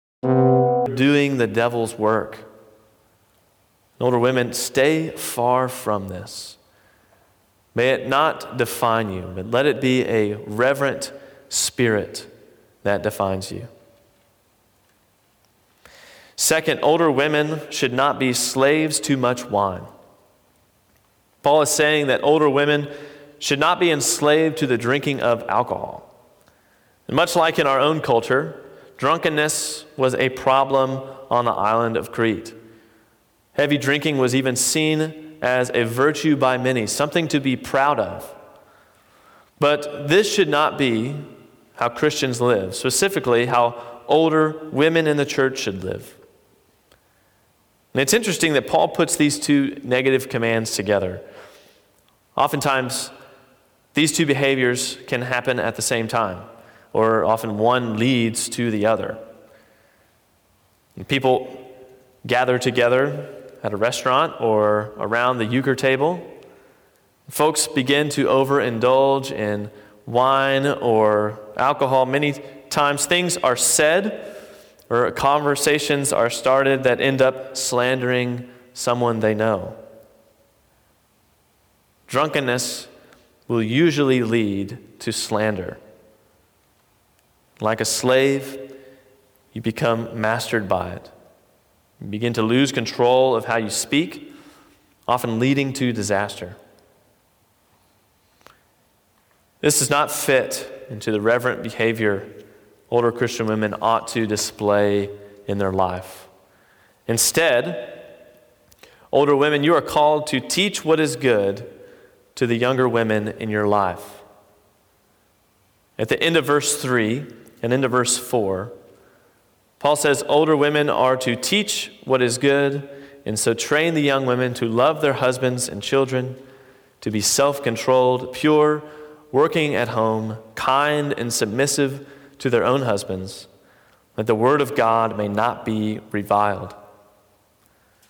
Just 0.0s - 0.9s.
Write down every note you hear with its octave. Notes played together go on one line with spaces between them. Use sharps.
C3 B3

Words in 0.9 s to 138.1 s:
doing the devil's work. Older women, stay far from this. May it not define you, but let it be a reverent spirit that defines you. Second, older women should not be slaves to much wine. Paul is saying that older women should not be enslaved to the drinking of alcohol. And much like in our own culture, drunkenness was a problem on the island of Crete. Heavy drinking was even seen as a virtue by many, something to be proud of. But this should not be how Christians live, specifically, how older women in the church should live. And it's interesting that Paul puts these two negative commands together. Oftentimes, these two behaviors can happen at the same time, or often one leads to the other. And people gather together at a restaurant or around the euchre table. Folks begin to overindulge in wine or alcohol. Many times things are said or conversations are started that end up slandering someone they know. Drunkenness will usually lead to slander. Like a slave, you become mastered by it. You begin to lose control of how you speak, often leading to disaster. This does not fit into the reverent behavior older Christian women ought to display in their life. Instead, older women, you are called to teach what is good to the younger women in your life. At the end of verse 3 and into verse 4, Paul says older women are to teach what is good and so train the young women to love their husbands and children, to be self controlled, pure, working at home, kind and submissive to their own husbands, that the word of God may not be reviled.